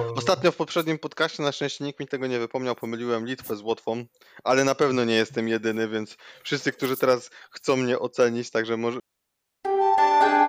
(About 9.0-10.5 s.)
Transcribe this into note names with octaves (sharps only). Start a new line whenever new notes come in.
G4
A5
D4 A5
D4 G#4 G5